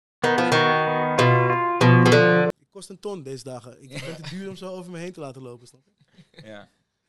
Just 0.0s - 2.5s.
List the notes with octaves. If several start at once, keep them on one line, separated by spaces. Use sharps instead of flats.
D#3 B3
F3
D#3 F#4
B3
B2 F4
F4
B2 F3
B2
D3 F3